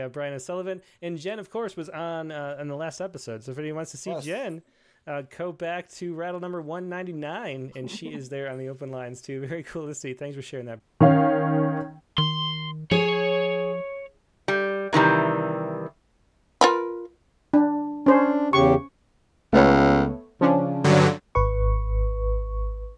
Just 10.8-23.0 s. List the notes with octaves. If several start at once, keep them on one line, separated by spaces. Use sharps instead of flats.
D#3 C#4 F5
D#3 C6
F3 G#4 C#5
G3
C3 D#3 E3 G3
F4 A#4 B4
D4
C#4 D4 C5
E2 C#3 G4 C#6
C#2 A3 B3 C#5
C#3 F3 C#4 D4
G2 D3 F#3
G#1 B4 C#6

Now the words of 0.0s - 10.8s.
uh, Brian O'Sullivan. And Jen, of course, was on uh, in the last episode. So if anyone wants to see Yes. Jen, uh, go back to rattle number one ninety nine, and she is there on the open lines too. Very cool to see. Thanks for sharing that,